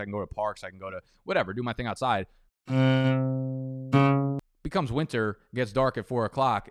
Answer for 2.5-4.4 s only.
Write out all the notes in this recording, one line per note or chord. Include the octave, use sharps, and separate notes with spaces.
C3
C#3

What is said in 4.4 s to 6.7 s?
Becomes winter, gets dark at four o'clock.